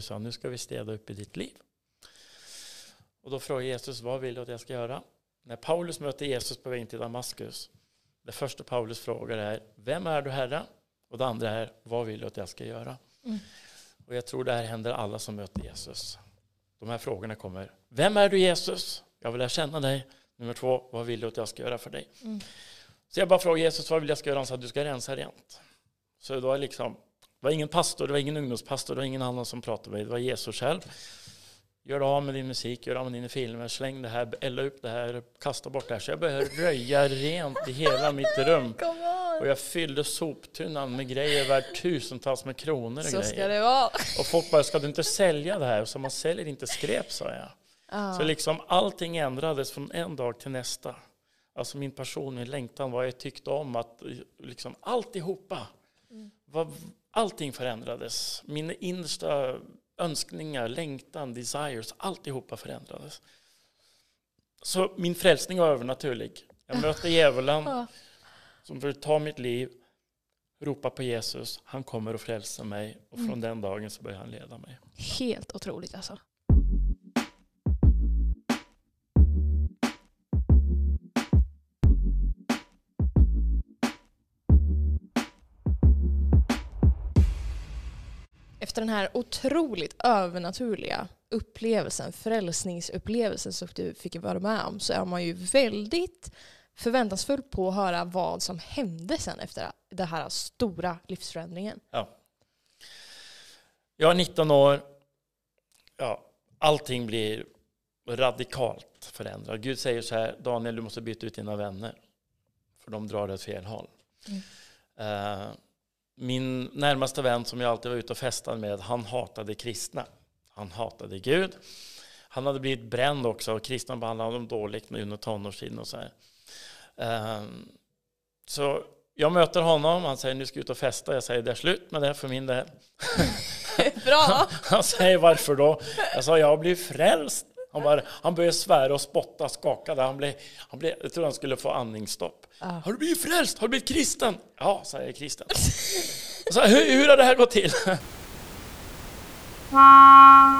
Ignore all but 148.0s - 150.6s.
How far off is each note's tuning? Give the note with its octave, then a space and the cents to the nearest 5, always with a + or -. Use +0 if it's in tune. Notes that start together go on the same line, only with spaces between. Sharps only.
C#4 -30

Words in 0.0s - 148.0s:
Så nu ska vi städa upp i ditt liv. Och då frågar Jesus, vad vill du att jag ska göra? När Paulus möter Jesus på vägen till Damaskus, det första Paulus frågar är, vem är du Herre? Och det andra är, vad vill du att jag ska göra? Mm. Och jag tror det här händer alla som möter Jesus. De här frågorna kommer, vem är du Jesus? Jag vill lära känna dig. Nummer två, vad vill du att jag ska göra för dig? Mm. Så jag bara frågade Jesus, vad vill jag ska göra? Han sa, du ska rensa rent. Så det var liksom, det var ingen pastor, det var ingen ungdomspastor, det var ingen annan som pratade med mig, det var Jesus själv. Gör av med din musik, gör av med dina filmer, släng det här, elda upp det här, kasta bort det här. Så jag började röja rent i hela mitt rum. Och jag fyllde soptunnan med grejer värt tusentals med kronor och Så grejer. ska det vara. Och folk bara, ska du inte sälja det här? Så man säljer inte skräp, sa jag. Ah. Så liksom allting ändrades från en dag till nästa. Alltså min passion, min längtan, vad jag tyckte om, att liksom alltihopa. Mm. Var, allting förändrades. Mina innersta önskningar, längtan, desires, alltihopa förändrades. Så min frälsning var övernaturlig. Jag mötte djävulen som vill ta mitt liv, ropa på Jesus, han kommer att frälsa mig och från mm. den dagen så börjar han leda mig. Helt otroligt alltså. Efter den här otroligt övernaturliga upplevelsen, frälsningsupplevelsen som du fick vara med om, så är man ju väldigt förväntansfull på att höra vad som hände sen efter den här stora livsförändringen. Ja. Jag är 19 år. Ja, allting blir radikalt förändrat. Gud säger så här, Daniel du måste byta ut dina vänner. För de drar åt fel håll. Mm. Uh, min närmaste vän som jag alltid var ute och festade med, han hatade kristna. Han hatade Gud. Han hade blivit bränd också och kristna behandlade honom dåligt under tonårstiden och så här. Um, så jag möter honom, han säger nu ska jag ut och festa. Jag säger det är slut med det för min del. Bra! han säger varför då? Jag sa jag har blivit frälst. Han, bara, han började svära och spotta, skakade. Han blev, han blev, jag trodde han skulle få andningsstopp. Ah. Har du blivit frälst? Har du blivit kristen? Ja, sa jag, kristen. Så, hur, hur har det här gått till?